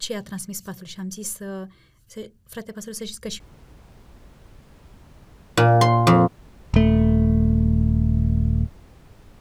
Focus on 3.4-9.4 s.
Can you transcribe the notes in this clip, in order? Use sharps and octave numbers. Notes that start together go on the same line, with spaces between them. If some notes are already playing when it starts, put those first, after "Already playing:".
A#2
C6
F2
D#1 A3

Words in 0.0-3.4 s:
ce a transmis patul și am zis, uh, să, frate pastor, să știți că și